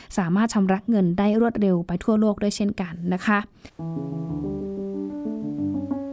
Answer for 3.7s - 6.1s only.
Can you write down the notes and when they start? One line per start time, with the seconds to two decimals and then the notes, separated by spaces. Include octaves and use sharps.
3.79 E3
3.96 C#3
4.12 E3
4.29 D2
4.44 G3
4.61 G3
4.77 G3
4.94 D4
5.10 D4
5.25 A3
5.42 D3
5.58 G2
5.74 C#4
5.91 C#4